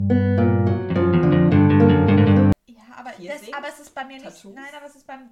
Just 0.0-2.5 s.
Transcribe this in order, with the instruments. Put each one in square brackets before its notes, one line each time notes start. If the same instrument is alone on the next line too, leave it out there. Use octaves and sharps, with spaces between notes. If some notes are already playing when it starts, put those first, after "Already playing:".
Already playing: [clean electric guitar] G2
[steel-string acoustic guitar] B3
A#2
F#3
[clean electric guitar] F2
[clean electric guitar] F#2 [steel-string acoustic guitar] F3
[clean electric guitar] E2
[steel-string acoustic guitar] D3
[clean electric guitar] F2
[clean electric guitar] G2 [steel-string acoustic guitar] D3
[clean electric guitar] G2
[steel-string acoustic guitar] A#3
[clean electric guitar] F#2
[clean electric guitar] G2 [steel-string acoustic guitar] D3
[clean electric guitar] G#2
G2
[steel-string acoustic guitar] C4